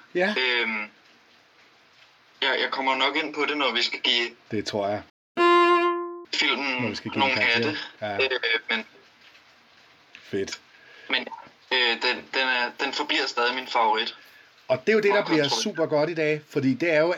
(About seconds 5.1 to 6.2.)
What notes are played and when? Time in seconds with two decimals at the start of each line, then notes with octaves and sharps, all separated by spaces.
5.38 F4